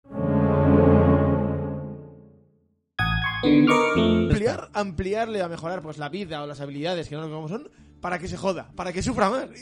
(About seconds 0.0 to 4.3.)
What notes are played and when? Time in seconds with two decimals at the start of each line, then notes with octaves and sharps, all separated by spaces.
0.11 F2 D3 F3 G#3 A3 C#4
2.99 A1 F#5 D#6 G#6
3.22 C6 C#6 G#6
3.43 D3 D#3 B3
3.67 A#4 B4 D#5 C#6 D6 F6
3.95 F2 F3 A3